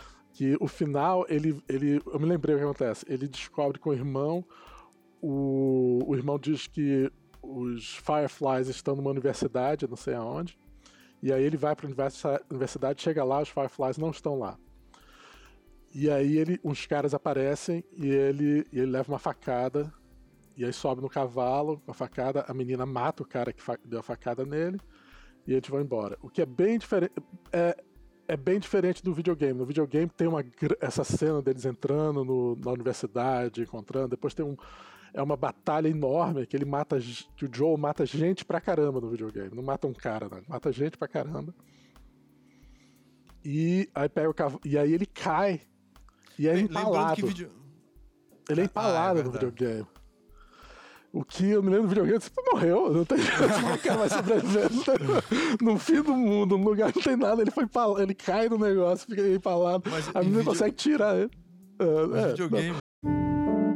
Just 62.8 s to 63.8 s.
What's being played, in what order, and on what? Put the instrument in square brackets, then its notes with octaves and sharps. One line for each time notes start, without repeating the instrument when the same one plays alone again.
[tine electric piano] A1 F2 C3 [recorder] D4
[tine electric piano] F#3 G#3 A3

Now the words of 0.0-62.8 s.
que o final ele ele eu me lembrei o que acontece. Ele descobre com o irmão o, o irmão diz que os Fireflies estão numa universidade, não sei aonde. E aí ele vai para a universidade, chega lá, os Fireflies não estão lá. E aí ele, uns caras aparecem e ele, e ele leva uma facada. E aí sobe no cavalo com a facada, a menina mata o cara que deu a facada nele e eles vão embora. O que é bem diferente. É, é bem diferente do videogame. No videogame tem uma, essa cena deles entrando no, na universidade, encontrando, depois tem um. É uma batalha enorme que ele mata. que o Joe mata gente pra caramba no videogame. Não mata um cara, não. Mata gente pra caramba. E aí pega o cavalo. E aí ele cai. E é empalado. Video... Ele é empalado ah, é no videogame. O que eu me lembro do videogame, você morreu, não tem o cara vai sobreviver. No fim do mundo, no lugar não tem nada, ele foi empalado, ele cai no negócio, fica empalado. Mas a menina video... consegue tirar ele. Uh, é, videogame,